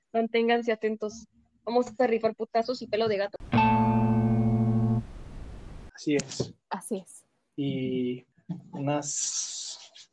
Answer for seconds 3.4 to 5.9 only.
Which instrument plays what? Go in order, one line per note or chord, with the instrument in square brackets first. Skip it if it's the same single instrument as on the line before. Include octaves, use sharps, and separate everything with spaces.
[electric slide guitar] A#2 A3 A5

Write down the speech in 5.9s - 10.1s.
Así es. Así es. Y unas